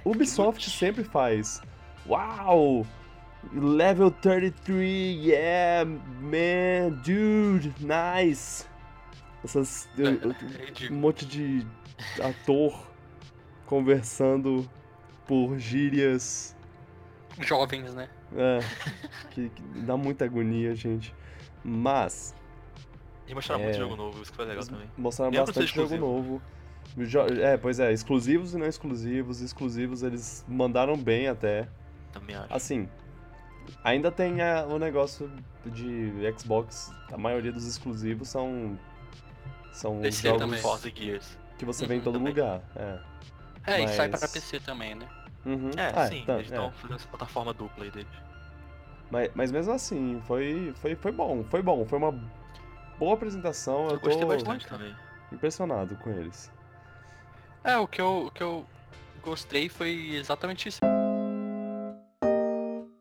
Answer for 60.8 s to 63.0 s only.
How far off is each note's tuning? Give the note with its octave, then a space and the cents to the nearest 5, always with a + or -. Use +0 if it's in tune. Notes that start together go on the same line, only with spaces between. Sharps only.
G#3 +0 C4 +0 E5 +15
A#3 -10 G4 +0 D#5 -20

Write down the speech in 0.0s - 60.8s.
Ubisoft sempre faz. Uau! Level 33, yeah, man, dude, nice. Essas. É, é um monte de ator conversando por gírias. Jovens, né? É, que, que dá muita agonia, gente. Mas, E mostraram É. muito jogo novo, isso que foi legal também. mostraram Mesmo bastante jogo novo. É, pois é, exclusivos e não exclusivos. Exclusivos eles mandaram bem até. Também acho. Assim, ainda tem a- o negócio de Xbox. A maioria dos exclusivos são. São PC jogos também. Forza Gears. que você vê em Uhum, todo também. lugar. É. É, Mas- e sai pra PC também, né? Uhum. É, Ah, sim, tá, eles é. estão fazendo essa plataforma dupla aí deles. Mas, mas mesmo assim, foi, foi, foi bom, foi bom. Foi uma boa apresentação. Eu, Eu gostei tô bastante também. impressionado com eles. É, o que eu, o que eu gostei foi exatamente isso.